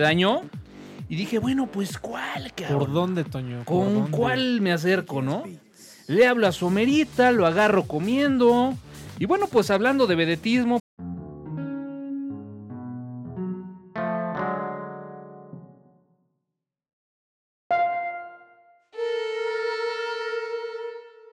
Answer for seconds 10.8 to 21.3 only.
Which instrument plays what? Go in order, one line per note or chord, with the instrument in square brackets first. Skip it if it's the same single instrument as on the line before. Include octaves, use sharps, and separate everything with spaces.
[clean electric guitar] F2
D2
D#3
C#4
G#2
B2
E2
F#3
[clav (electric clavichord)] F3 A3
D3 F#3 G#3
[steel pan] F5
[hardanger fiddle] A4 [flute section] A#4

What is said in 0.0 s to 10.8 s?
dañó y dije bueno pues cuál cabrón? ¿Por dónde, Toño? ¿Por ¿Con dónde? cuál me acerco, no? Le hablo a Somerita, lo agarro comiendo. Y bueno, pues hablando de vedetismo,